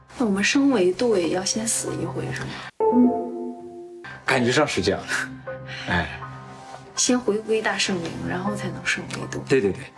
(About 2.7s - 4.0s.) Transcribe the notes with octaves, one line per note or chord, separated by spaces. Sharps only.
A4
B3
F4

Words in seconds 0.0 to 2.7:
那我们升维度也要先死一回，是吗？